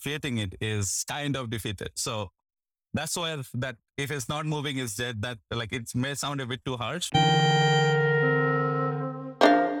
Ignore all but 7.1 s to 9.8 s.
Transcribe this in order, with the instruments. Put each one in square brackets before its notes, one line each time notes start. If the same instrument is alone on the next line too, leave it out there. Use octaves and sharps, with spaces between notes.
[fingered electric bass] D3 E3 [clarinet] A#4 [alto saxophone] G5
[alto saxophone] C4
[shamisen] F3 D4 F5 [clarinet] A#4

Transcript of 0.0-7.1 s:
creating it is kind of defeated. So that's where that if it's not moving is dead, that like it may sound a bit too harsh,